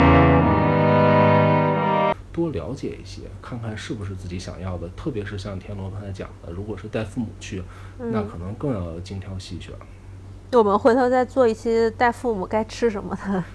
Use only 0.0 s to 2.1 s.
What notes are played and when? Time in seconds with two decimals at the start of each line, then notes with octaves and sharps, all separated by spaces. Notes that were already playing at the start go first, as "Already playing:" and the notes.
Already playing: E2 C#3 G3 A#3 C#4
0.44 G#2 D#3 G3 B3 D#4
1.78 G3 A#3 D#4